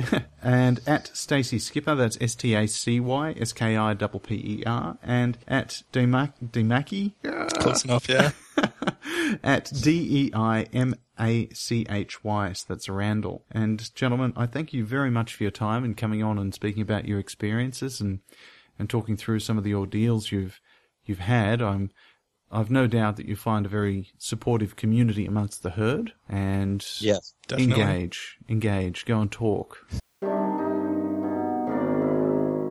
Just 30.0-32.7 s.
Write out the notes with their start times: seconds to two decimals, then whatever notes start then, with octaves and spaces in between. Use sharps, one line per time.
30.22 C3 D#3 G3 D4
30.58 G2 D#4
31.23 B2
31.67 G#1 C#3 A#3 D5
32.02 E4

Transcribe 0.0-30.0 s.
and at Stacy Skipper, that's S T A C Y S K I P P E R, and at Deimaki. Close enough, yeah. at D E I M A C H Y. So that's Randall. And gentlemen, I thank you very much for your time and coming on and speaking about your experiences and and talking through some of the ordeals you've you've had. I'm I've no doubt that you find a very supportive community amongst the herd and yes, definitely. engage, engage, go and talk.